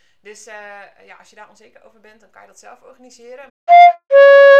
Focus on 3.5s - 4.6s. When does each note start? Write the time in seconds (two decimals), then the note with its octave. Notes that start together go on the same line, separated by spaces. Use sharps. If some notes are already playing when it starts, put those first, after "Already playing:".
3.69 F5
4.12 C#5